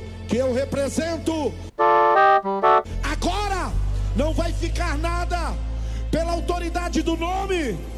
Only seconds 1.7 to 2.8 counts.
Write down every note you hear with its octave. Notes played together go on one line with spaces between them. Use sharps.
F4 A4 D5
G4 D#5 G5
G3
F#4 A4 D5 E5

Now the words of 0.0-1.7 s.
que eu represento,